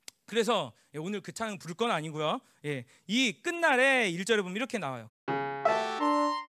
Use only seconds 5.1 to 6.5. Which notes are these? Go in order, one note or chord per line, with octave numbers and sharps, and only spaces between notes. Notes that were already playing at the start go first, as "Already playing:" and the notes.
C#3
A3 F#4 G4 E5 A5
D4 A#5 C6